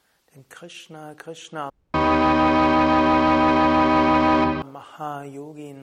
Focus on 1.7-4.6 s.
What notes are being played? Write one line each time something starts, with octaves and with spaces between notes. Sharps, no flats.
D#2 B3 D#4 G4 C#5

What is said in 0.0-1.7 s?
dem Krishna Krishna